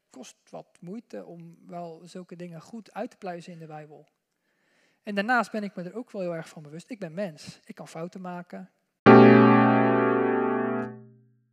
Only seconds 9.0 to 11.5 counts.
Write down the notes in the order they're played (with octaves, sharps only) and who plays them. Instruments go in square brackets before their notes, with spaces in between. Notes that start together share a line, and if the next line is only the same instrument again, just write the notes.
[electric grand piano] B2 A3 C#4 G4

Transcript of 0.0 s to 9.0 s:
kost wat moeite om wel zulke dingen goed uit te pluizen in de Bijbel. En daarnaast ben ik me er ook wel heel erg van bewust. Ik ben mens. Ik kan fouten maken.